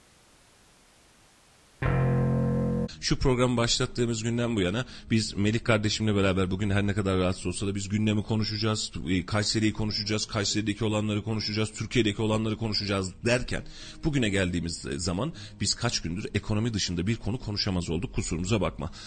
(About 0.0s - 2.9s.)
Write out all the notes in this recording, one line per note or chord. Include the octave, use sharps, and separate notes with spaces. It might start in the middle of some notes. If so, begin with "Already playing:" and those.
F1 C3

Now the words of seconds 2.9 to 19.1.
Şu programı başlattığımız günden bu yana biz Melik kardeşimle beraber bugün her ne kadar rahatsız olsa da biz gündemi konuşacağız. E, Kayseri'yi konuşacağız. Kayseri'deki olanları konuşacağız. Türkiye'deki olanları konuşacağız derken bugüne geldiğimiz zaman biz kaç gündür ekonomi dışında bir konu konuşamaz olduk. Kusurumuza bakma.